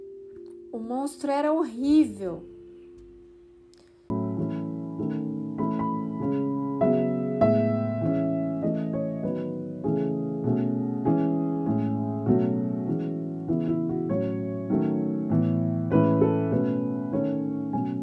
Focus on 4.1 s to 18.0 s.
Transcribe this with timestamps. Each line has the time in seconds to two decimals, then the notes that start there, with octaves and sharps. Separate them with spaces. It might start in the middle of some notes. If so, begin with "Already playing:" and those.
Already playing: A2 F#3 A3 C#4 B5
4.37 E3 A3 C#4
4.99 D#3 A3 C#4
5.58 E3 A3 C#4 B5
5.79 B5
6.20 C#3 G#3 C#4
6.81 C#3 F#3 B3 E5
7.41 A2 G#3 B3 E5
8.01 E3 G#3 C#4
8.62 E3 A3 C#4 D#5
8.93 C#5
9.23 D#3 F#3 B3 B4
9.84 C#3 E3 A3 C#4 G#4
10.44 B2 A3 C#4
11.05 E3 G#3 C#4 G#4
11.66 A2 G#3 C#4
12.26 B2 F#3 A3 C#4 F#4
12.87 E3 G#3 C#4
13.48 C#3 E3 B3 E4
13.68 E4
13.89 F#4
14.09 A2 F#3 C#4 C#5
14.70 D#3 F#3 A3 C#4
15.30 A2 E3 B3
15.91 A2 E3 G#3 C#4 B4
16.21 A4
16.51 B2 A3 C#4 B4
17.12 D#3 A3 C#4 C#5
17.73 B2 F#3 A3 C#4 G#5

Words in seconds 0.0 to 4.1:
O monstro era horrível.